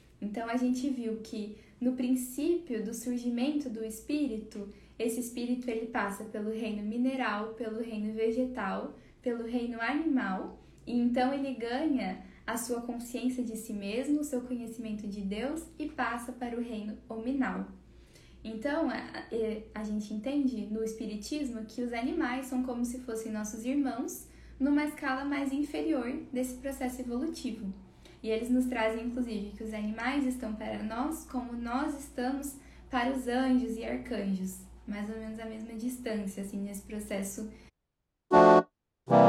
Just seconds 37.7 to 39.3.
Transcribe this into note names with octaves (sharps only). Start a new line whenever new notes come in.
F3 A3 D4 F#4
C3 E3 G3 A#3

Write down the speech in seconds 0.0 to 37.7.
Então, a gente viu que no princípio do surgimento do espírito, esse espírito ele passa pelo reino mineral, pelo reino vegetal, pelo reino animal, e então ele ganha a sua consciência de si mesmo, o seu conhecimento de Deus e passa para o reino hominal. Então, a, a, gente entende no Espiritismo que os animais são como se fossem nossos irmãos numa escala mais inferior desse processo evolutivo. E eles nos trazem, inclusive, que os animais estão para nós como nós estamos para os anjos e arcanjos, mais ou menos a mesma distância, assim, nesse processo